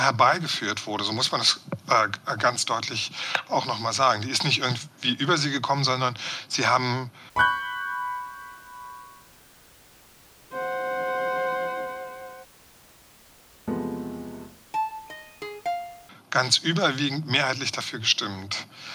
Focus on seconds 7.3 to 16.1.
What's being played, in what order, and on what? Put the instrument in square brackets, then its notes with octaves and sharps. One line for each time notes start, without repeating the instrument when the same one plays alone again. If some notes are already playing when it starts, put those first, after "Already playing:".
[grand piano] B5 C#6 F#6 G6
[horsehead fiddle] C5 F#5
[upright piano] E2 C3 F3 G#3 A3 B3
[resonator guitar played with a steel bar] A5
D#5
G#4
F5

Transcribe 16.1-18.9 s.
ganz überwiegend mehrheitlich dafür gestimmt.